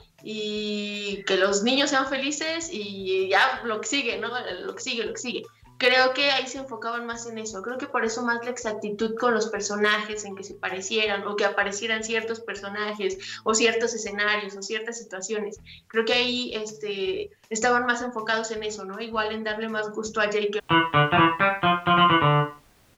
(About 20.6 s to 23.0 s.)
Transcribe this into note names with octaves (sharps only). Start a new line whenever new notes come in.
E3
D3
F3
E3
G3
F3
F3
F3
E3
D3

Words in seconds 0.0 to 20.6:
y que los niños sean felices y ya lo que sigue, ¿no? Lo que sigue, lo que sigue creo que ahí se enfocaban más en eso. Creo que por eso más la exactitud con los personajes, en que se parecieran o que aparecieran ciertos personajes o ciertos escenarios o ciertas situaciones. Creo que ahí este, estaban más enfocados en eso, ¿no? Igual en darle más gusto a J.K.